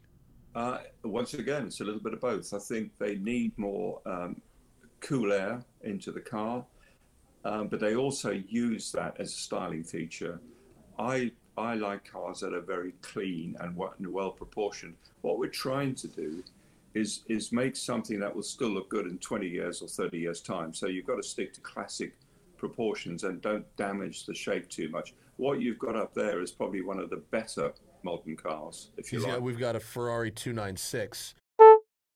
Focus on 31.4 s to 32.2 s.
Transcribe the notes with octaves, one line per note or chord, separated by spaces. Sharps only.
A4